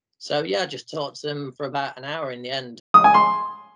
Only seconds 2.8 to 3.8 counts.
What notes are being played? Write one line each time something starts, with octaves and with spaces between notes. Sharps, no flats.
D#6
G#5
C6